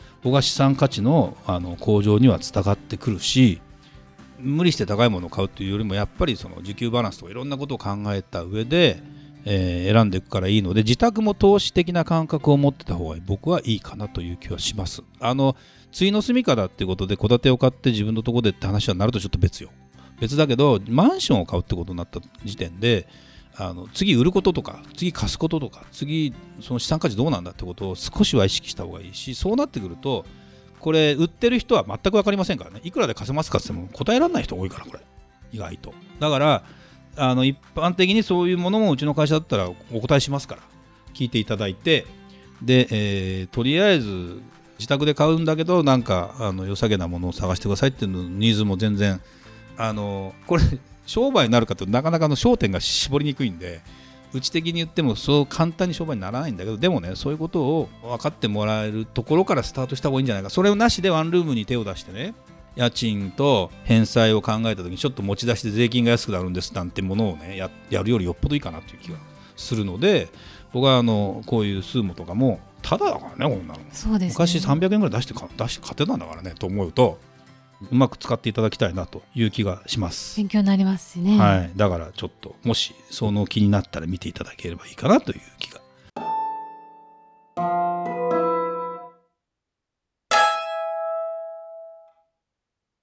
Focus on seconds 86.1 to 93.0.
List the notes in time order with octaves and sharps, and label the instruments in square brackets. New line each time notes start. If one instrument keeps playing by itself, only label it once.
[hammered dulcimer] A5
F3
B4
E4
[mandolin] E5 G#5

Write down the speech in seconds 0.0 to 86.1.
僕は資産価値のあの向上にはつながってくるし無理して高いものを買うというよりもやっぱりその需給バランスとかいろんなことを考えた上で、えー選んでいくからいいので自宅も投資的な感覚を持ってた方が僕はいいかなという気はします。あの対の住みかだっていうことで戸建てを買って自分のとこでって話はなるとちょっと別よ。別だけどマンションを買うってことになった時点であの次売ることとか次貸すこととか次その資産価値どうなんだってことを少しは意識した方がいいしそうなってくるとこれ売ってる人は全く分かりませんからね。いくらで貸せますかって言っても答えられない人多いからこれ。意外と。だからあの一般的にそういうものもうちの会社だったらお答えしますから。聞いていただいて。で、えーとりあえず自宅で買うんだけどなんかあの良さげなものを探してくださいっていうのニーズも全然あのこれ商売になるかとなかなかの焦点が絞りにくいんでうち的に言ってもそう簡単に商売にならないんだけどでもねそういうことを分かってもらえるところからスタートした方がいいんじゃないか。それをなしでワンルームに手を出してね家賃と返済を考えた時にちょっと持ち出して税金が安くなるんですなんてものをねややるよりよっぽどいいかなという気がするので僕はあのこういうスーモとかもただだからねこんなの。そうです、ね、昔300円ぐらい出してか出して買ってたんだからねと思うと うまく使っていただきたいなという気がします。勉強になりますしね。はい、だからちょっともしその気になったら見ていただければいいかなという気が